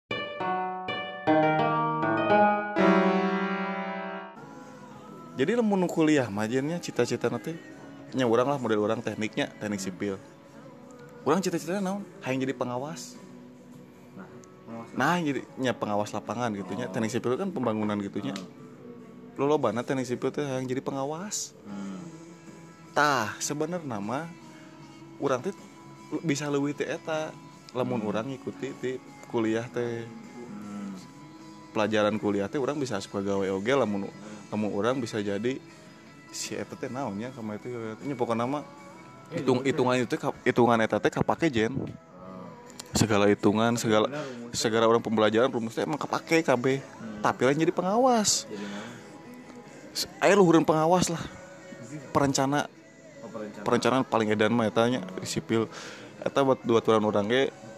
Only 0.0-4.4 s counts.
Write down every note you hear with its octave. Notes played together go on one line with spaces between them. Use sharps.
D5
F#3
D5
D#3
A#4
A#3
A2
D#5
G#3
F#3 G3 E4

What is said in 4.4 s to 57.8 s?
Jadi lamun kuliah majennya cita-cita nanti nya orang lah model orang tekniknya teknik sipil. Orang cita-citanya naon? Hayang jadi pengawas. Nah jadi nya pengawas lapangan gitunya teknik sipil kan pembangunan gitunya lo lo banget teknik sipil teh hayang jadi pengawas. Tah sebenarnya nama orang teh bisa teh eta. Lamun orang ngikuti ti kuliah teh. Pelajaran kuliah teh orang bisa suka gawe oge lamun lamun orang bisa jadi si eta teh naonnya kama itu nya pokoknya nama hitung hitungan itu hitungan eta teh kapake jen. Segala hitungan segala segala orang pembelajaran rumus teh emang kapake kabeh. Tapi lain jadi pengawas. Ayo luhureun pengawas lah. Perencana perencanaan paling edan mah eta nya di sipil eta buat dua turan orang ge